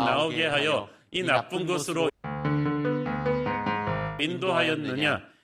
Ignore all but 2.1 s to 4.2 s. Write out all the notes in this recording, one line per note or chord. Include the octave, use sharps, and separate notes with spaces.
D2
D3
D3
B3
D2
B3
G#2
G#2
G#1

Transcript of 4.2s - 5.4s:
인도하였느냐?